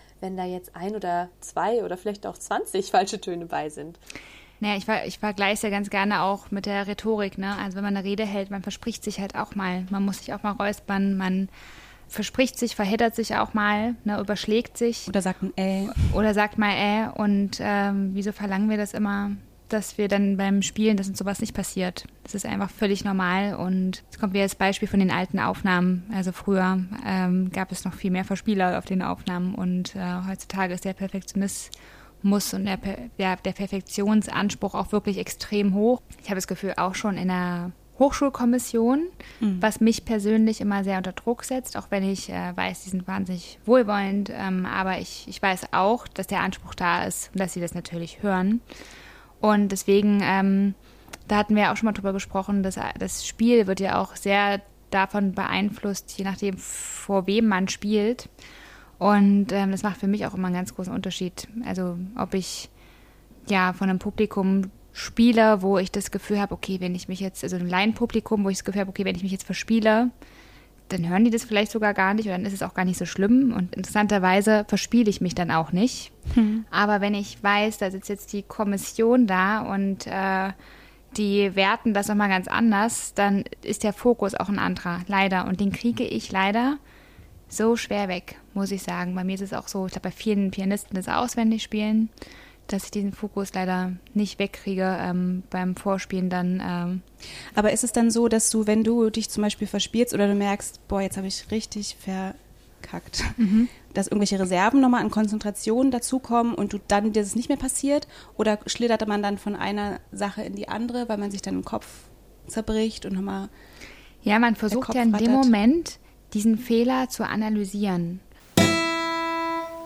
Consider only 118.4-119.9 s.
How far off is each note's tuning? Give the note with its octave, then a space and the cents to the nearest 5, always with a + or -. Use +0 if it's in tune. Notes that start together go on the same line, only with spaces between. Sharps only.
E4 +5